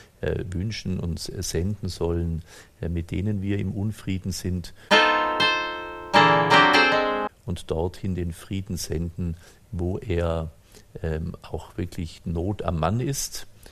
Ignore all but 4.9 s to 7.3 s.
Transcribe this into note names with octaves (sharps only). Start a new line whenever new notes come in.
B3 D#4 F4 A4 B4 C5
A4 C5
A#2 D3 E3 A#3 G#4 A4
F#3 A#3 C4 D4 F#4 G4
C4 G#4 A4 C5 G5
G#3